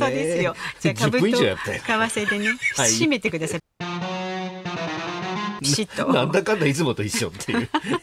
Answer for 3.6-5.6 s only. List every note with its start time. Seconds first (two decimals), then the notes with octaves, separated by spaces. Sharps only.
3.81 F3
4.02 F#3
4.65 F3
4.76 E3
4.87 D#3
4.97 E3
5.07 F3
5.22 F#3
5.36 G#3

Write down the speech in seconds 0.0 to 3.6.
本当ですよ。じゃあ株と為替でね、締めてください。